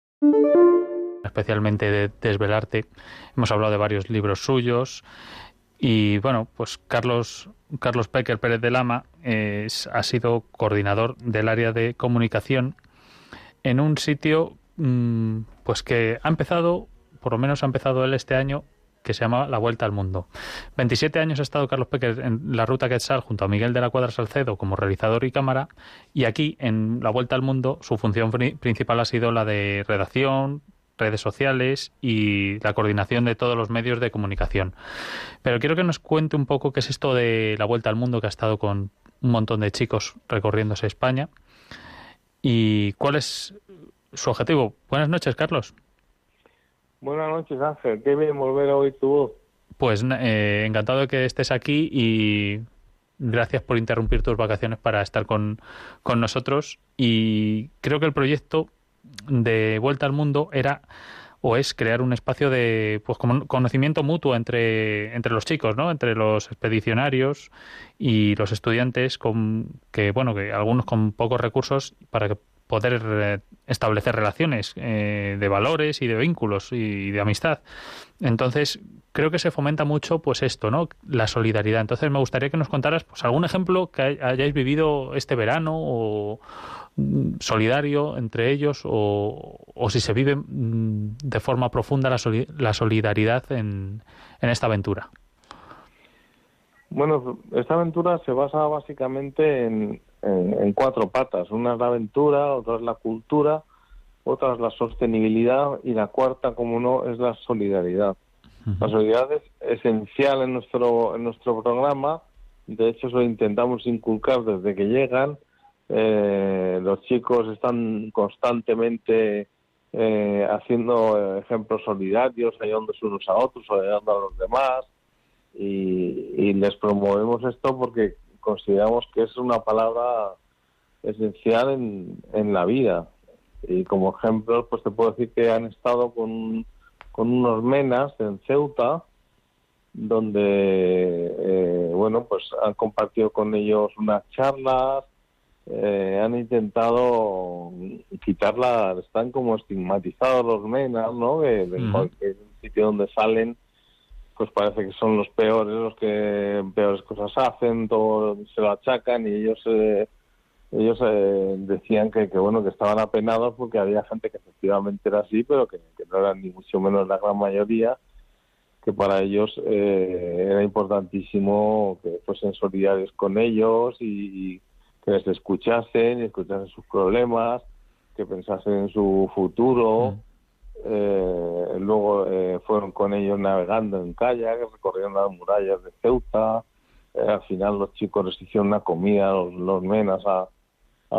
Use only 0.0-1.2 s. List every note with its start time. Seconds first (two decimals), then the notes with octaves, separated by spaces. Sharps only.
0.22 D4
0.33 A4
0.44 D5
0.55 F4